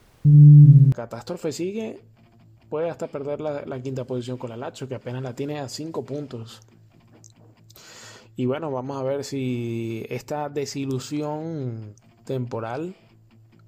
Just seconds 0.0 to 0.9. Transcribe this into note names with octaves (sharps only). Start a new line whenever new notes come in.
D3
C3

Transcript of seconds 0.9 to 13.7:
catástrofe sigue, puede hasta perder la, quinta posición con la Lazio, que apenas la tiene a 5 puntos. Y bueno, vamos a ver si esta desilusión temporal